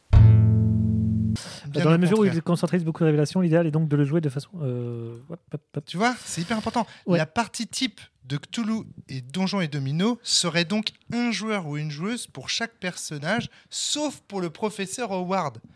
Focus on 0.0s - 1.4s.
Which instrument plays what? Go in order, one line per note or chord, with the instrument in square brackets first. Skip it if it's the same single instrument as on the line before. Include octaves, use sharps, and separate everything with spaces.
[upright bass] F2 A2